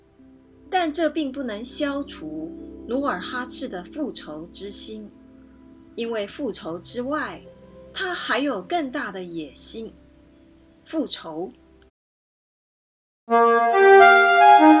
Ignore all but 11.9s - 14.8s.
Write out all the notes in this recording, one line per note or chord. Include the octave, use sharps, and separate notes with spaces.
A#3
G4
F5
G#5
D#4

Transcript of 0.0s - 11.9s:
但这并不能消除努尔哈赤的复仇之心，因为复仇之外，他还有更大的野心。复仇